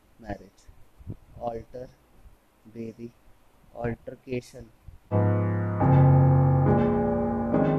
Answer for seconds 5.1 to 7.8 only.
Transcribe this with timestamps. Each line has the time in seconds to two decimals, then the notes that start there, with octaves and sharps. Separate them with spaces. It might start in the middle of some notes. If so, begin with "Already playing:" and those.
Already playing: G#2 F3 B3
5.80 F#1 F2 F3
6.66 A#1 A#2 G#3
7.52 F2 D#3 G#3 C#4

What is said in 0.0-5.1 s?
marriage. Alter, baby, altercation,